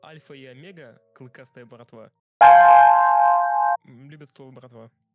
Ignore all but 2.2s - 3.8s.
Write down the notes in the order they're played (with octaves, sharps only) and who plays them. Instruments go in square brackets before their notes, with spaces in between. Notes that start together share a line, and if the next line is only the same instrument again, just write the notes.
[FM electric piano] F5 G#5 A5 C6 G6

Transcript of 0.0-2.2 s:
«Альфа и Омега», «Клыкастая братва».